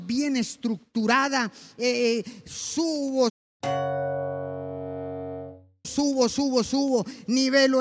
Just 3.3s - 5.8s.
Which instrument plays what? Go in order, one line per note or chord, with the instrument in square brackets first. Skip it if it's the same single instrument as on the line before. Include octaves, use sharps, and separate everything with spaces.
[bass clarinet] F#2 [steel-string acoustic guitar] C#3 F#5